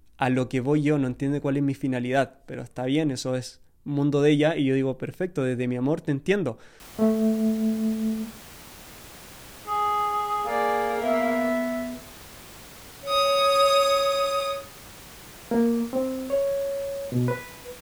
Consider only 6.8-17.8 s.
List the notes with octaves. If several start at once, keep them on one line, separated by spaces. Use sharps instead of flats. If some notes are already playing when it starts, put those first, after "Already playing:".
A3
G#4
A#3 G#4 D5
B3 E5
C#5 D#6
A#3
C4
C#5
B2
B4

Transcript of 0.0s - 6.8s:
a lo que voy yo, no entiende cuál es mi finalidad, pero está bien, eso es mundo de ella y yo digo, perfecto, desde mi amor te entiendo.